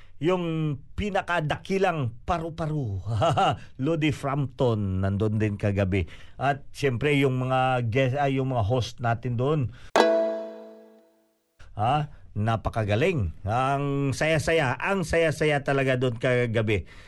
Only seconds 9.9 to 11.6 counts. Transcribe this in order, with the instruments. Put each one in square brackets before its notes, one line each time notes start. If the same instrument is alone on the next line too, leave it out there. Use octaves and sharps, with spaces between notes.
[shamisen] A3 E4 B4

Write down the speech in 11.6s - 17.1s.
ha? napakagaling. Ang saya-saya, ang saya-saya talaga doon kagabi.